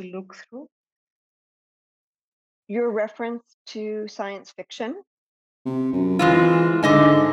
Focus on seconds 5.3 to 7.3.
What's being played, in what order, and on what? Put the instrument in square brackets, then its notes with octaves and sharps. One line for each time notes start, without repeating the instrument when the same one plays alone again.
[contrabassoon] C3
F#2
[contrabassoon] E3 [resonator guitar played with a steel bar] G#3 C4 F4
[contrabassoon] G#2 [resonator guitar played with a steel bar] D3 D#5 G#5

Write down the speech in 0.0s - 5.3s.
look through. Your reference to science fiction